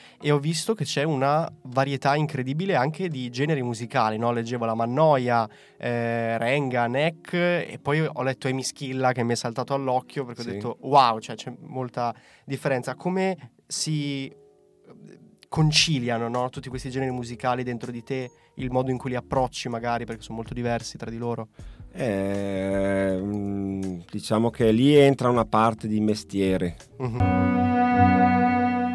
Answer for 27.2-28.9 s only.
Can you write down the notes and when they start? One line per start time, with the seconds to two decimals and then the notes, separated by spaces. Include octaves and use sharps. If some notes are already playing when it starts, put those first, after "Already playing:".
Already playing: F#2 B3
27.91 F#2